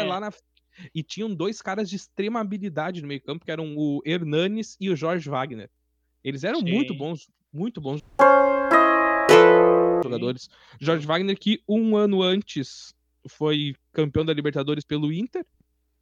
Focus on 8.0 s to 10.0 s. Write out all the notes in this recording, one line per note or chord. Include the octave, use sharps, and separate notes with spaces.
C#4 C5
E4 D#5
F3 A4 B4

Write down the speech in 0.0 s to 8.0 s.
lá na e tinham dois caras de extrema habilidade no meio-campo, que eram o Hernanes e o Jorge Wagner. Eles eram Sim. muito bons, muito bons Sim.